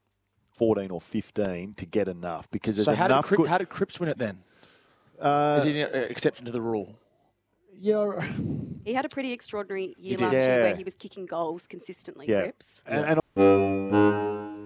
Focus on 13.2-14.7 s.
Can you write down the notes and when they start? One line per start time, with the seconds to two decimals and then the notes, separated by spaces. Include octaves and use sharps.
13.38 G2
13.92 G#2